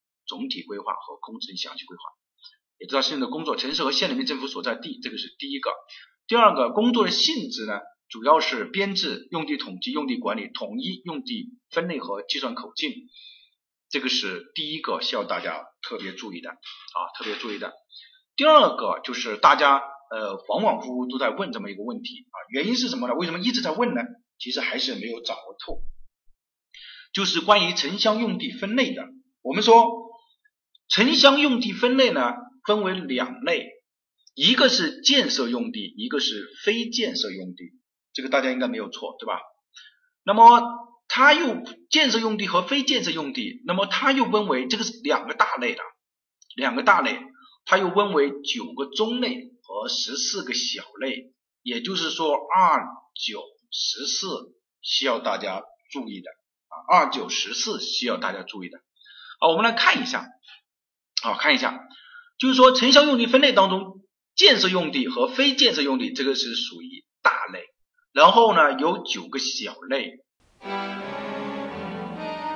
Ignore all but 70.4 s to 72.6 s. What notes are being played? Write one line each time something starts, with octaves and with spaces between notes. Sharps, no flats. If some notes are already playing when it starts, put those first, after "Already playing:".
G3 B3 E4 G4
C3 D#3 G3 G#3 C#4 D4
E2 F3 G3 A3 B3
D4 D#4 D#5 A#5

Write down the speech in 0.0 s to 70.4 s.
总体规划和工程详细规划，也知道适用的工作，城市和县人民政府所在地，这个是第一个。第二个工作的性质呢，主要是编制、用地统计、用地管理、统一用地分类和计算口径，这个是第一个需要大家特别注意的啊，特别注意的。第二个就是大家。呃，反反复复都在问这么一个问题啊，原因是什么呢？为什么一直在问呢？其实还是没有掌握透，就是关于城乡用地分类的。我们说城乡用地分类呢，分为两类，一个是建设用地，一个是非建设用地，这个大家应该没有错，对吧？那么它又建设用地和非建设用地，那么它又分为这个是两个大类的，两个大类，它又分为九个中类。和十四个小类，也就是说二九十四需要大家注意的啊，二九十四需要大家注意的。好，我们来看一下，好看一下，就是说城乡用地分类当中，建设用地和非建设用地这个是属于大类，然后呢有九个小类，